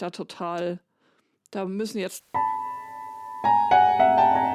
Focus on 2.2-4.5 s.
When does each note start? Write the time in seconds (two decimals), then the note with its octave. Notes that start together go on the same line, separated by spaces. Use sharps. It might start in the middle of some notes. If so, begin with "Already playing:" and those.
2.34 A5 B5
3.44 G#5 A#5
3.71 F#5 G#5
3.99 E5 F#5
4.17 G5 A5
4.35 G#5 A#5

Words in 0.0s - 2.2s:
da total. Da müssen jetzt